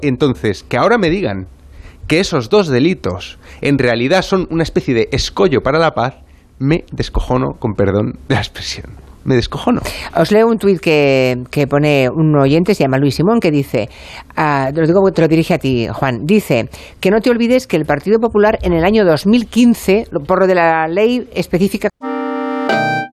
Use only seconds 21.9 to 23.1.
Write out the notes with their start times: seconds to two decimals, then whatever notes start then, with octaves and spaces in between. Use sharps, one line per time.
22.03 C4 D4 A#4 D5
22.69 B2 D#3 A3 D4 D#4 G5